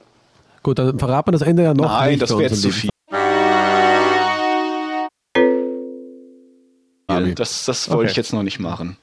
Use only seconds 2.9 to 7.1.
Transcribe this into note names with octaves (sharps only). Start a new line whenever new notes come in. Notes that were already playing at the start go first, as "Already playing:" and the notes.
G2 G3 D#4 F#4
C4 F4 A4 B4 C#5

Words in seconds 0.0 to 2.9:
Gut, dann verrat man das Ende ja noch Nein, nicht das wäre jetzt zu viel.